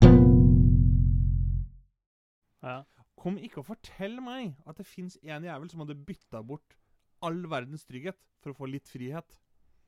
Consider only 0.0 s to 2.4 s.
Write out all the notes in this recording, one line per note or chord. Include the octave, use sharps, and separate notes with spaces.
F1 A#2 F3 B3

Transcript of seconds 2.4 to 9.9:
Ja. Kom ikke og fortell meg at det fins en jævel som hadde bytta bort all verdens trygghet for å få litt frihet.